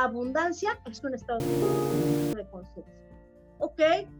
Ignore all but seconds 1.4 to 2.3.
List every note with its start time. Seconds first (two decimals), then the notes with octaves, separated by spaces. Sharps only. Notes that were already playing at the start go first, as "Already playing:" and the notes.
Already playing: C#3 F3 A#3 D4
1.62 G#4
1.90 D3 F3 A#3 D4